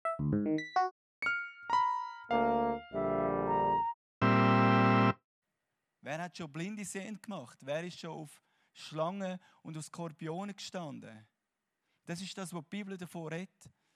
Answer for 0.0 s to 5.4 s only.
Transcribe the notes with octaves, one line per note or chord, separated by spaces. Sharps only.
E5
D2
G#2
D#3
B6
F#4
F6 C#7
A#5 B5
D2 A#3 F5
A#1 D3 G3 E5
A#5
A#2 G3 C4 E5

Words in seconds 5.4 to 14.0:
Wer hat schon blinde Sehend gemacht? Wer ist schon auf Schlangen und auf Skorpionen gestanden? Das ist das, was die Bibel davor hat.